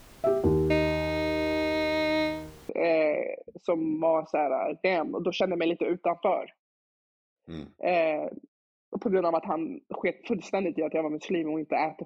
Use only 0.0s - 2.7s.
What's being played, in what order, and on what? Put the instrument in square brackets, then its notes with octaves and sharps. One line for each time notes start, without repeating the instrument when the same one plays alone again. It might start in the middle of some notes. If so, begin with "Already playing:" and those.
[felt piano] G4 E5
D#2
[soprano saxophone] D#4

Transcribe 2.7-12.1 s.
Eh, som var så här, damn, och då kände jag mig lite utanför. Mm. Eh, på grund av att han sket fullständigt i att jag var muslim och inte äter